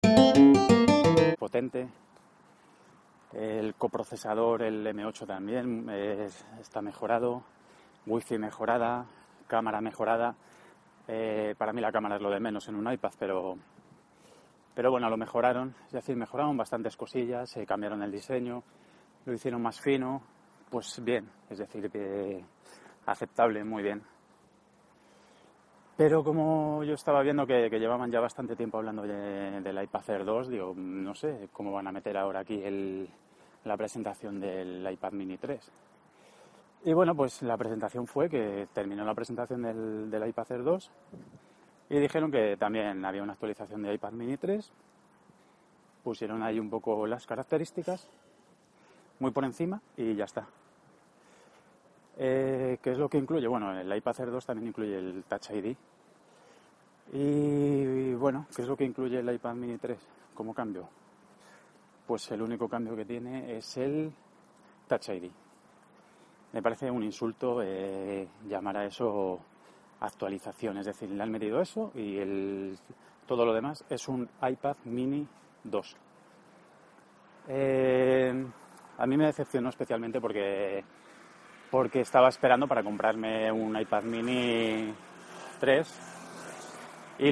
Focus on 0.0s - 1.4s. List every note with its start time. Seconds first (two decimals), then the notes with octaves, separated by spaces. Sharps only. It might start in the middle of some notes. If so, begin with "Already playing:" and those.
0.04 A3
0.17 C4
0.35 C#3
0.54 G4
0.69 A#3
0.88 D4
1.04 E3
1.17 D#3